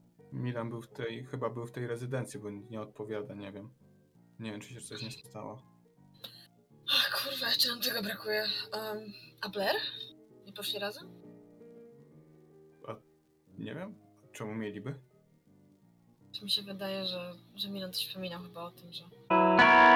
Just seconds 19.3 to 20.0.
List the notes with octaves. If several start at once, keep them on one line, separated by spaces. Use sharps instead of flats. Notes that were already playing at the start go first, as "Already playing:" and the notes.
Already playing: F#3 E4 B4
B3 E4 A#4 C#5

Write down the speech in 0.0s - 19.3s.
Milan był w tej, chyba był w tej rezydencji, bo nie odpowiada, nie wiem. Nie wiem, czy się coś nie stało. Ach, kurwa, jeszcze nam tego brakuje. Um, a Blair? Nie poszli razem? Nie wiem, czemu mieliby? Czy mi się wydaje, że, że Milan coś wspominał chyba o tym, że,